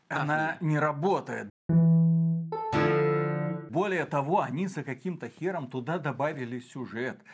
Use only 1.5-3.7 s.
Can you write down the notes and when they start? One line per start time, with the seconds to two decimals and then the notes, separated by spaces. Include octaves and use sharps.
1.69 E3
2.52 A4
2.73 D3 F3 E4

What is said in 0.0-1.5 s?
Она не работает.